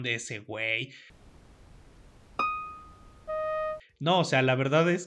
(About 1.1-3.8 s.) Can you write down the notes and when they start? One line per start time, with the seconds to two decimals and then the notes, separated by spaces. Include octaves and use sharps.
2.39 D#6
3.28 D#5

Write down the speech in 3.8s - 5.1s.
No, o sea, la verdad es